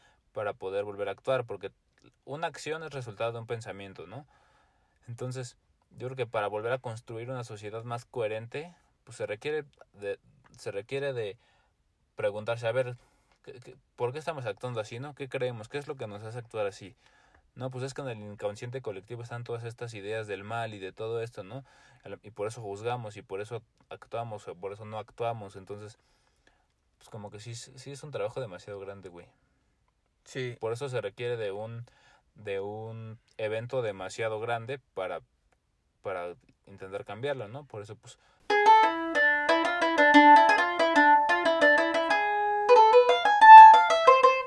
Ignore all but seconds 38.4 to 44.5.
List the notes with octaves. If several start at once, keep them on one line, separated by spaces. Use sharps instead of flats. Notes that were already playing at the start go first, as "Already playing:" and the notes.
G#4
A4
E4
D4
E4
F4
E4
D4
D4
E4
G#4
F4
E4
D4
F4
E4
D4
E4
E4
G#4
B4
A4
B4
F5
G#5
A5
G#5
F5
E5
C5
C5